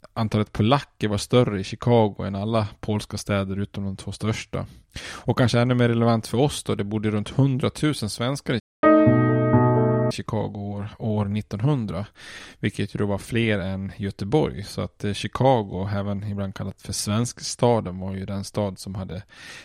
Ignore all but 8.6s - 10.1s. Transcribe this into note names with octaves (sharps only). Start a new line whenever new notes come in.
A3 D#4
B2
A3
B2
A3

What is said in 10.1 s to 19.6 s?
Chicago år, år 1900. Vilket ju då var fler än Göteborg. Så att eh, Chicago, även ibland kallat för svenskstaden, var ju den stad som hade